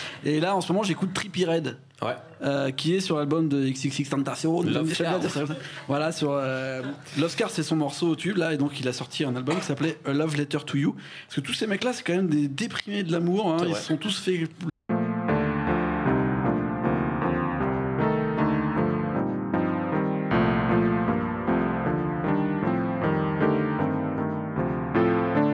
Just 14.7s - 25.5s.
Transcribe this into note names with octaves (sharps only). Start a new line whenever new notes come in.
A#2 F3 A3
D#2 D3 A3 D4
D2 D3 F3
C2 C3 G3 C4 D#4
A#2 F3 A3 D4 F4
D2 C3 F3 A#3 D#4
D#2 D3 F3 C4
C2 C3 G3
D#3 A3 D#4 A4
D#2 D3 A3 D#4
G2 D3 F3 A3
A#2 G3 C4 D#4
G2 F3 C4 D#4
D#3 G3 C4
C2 A#2 F3 A3
A#2 F3 A3
G2 F3 A#3
C2 C3 F3 A3 C4
D#2 D3 F3
D#3 G3 D4
A2 F3 C4
F2 D#3 G3
D3 A3 D#4 G4 A#4
G2 D#3 A3 C4
G2 D#3 A3
D2 C3 F3
A2 F3 C4 F4 A4
D3 A3 D4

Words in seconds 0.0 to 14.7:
Et là, en ce moment, j'écoute Trippie Red. Ouais. euh, qui est sur l'album de XXX ça. Voilà, sur euh, Love Scar, c'est son morceau au tube là, et donc il a sorti un album qui s'appelait A Love Letter to You. Parce que tous ces mecs là, c'est quand même des déprimés de l'amour. Hein. Ils se sont tous fait